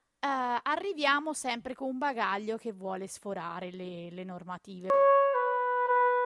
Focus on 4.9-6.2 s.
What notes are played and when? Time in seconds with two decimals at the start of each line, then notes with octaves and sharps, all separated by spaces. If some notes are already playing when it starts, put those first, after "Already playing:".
Already playing: C#5
5.34 B4
5.88 B4